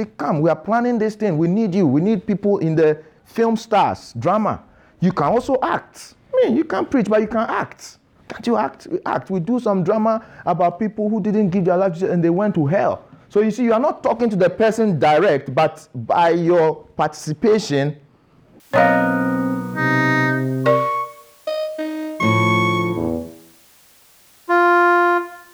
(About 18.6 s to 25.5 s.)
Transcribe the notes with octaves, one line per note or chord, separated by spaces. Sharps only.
B1 B3 C4 A#4 C#5 D#5 F5
C3 D#4
A#4 D5 C#6
D#5
D#4
D2 A2 F3 C#6
E2
F4